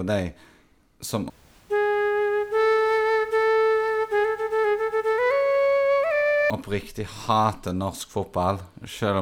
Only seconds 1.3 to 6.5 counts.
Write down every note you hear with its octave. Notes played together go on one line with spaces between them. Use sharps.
G#4
A4
A4
G#4
A4
A4
A4
G#4
A4
A4
A4
B4
C#5
E5
D5